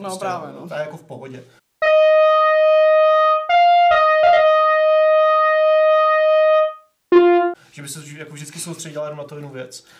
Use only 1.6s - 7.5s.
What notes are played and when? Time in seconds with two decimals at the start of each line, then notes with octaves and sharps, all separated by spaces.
1.82 D#5
3.49 F5
3.91 D#5
4.23 F5
4.33 D#5
7.12 F4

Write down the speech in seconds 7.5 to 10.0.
Že by se jako vždycky soustředila jenom na to jednu věc.